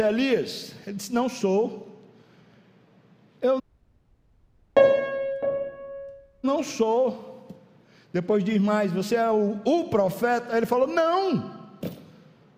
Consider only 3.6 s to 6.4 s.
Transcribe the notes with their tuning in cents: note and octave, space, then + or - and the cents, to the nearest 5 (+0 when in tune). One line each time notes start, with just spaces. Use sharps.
C#5 -30
C#5 -5